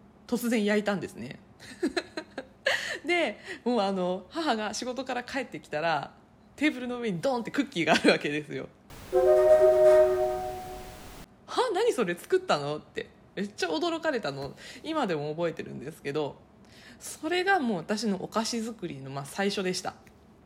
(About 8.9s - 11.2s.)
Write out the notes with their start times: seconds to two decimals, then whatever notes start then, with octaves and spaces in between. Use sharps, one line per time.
9.13 F#4 C5
9.25 D#5
9.36 D#5
9.49 D#5
9.60 F#4
9.72 D#5
9.84 D#5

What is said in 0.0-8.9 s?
突然焼いたんですねでもうあの母が仕事から帰ってきたらテーブルの上にドンってクッキーがあるわけですよ。